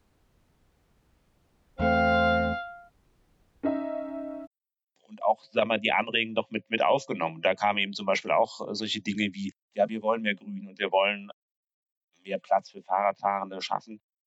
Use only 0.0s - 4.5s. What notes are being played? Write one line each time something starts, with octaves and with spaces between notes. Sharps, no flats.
E2 A3 C4 F5
C#4 D#4 E5